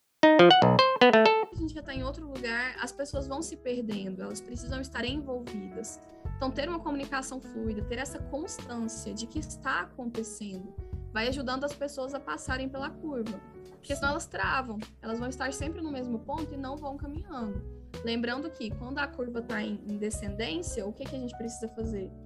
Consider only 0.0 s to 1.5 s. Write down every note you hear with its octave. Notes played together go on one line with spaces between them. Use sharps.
D#4
F3
F#5
B1
C5
B3
A3
A4